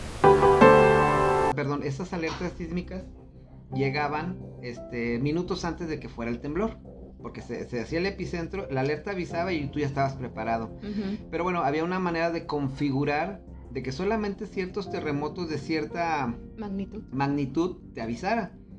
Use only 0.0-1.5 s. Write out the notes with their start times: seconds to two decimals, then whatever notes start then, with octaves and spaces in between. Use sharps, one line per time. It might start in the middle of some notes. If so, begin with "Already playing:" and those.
0.24 D2 G4 B4
0.42 G4 B4
0.61 D3 A3 A4 C5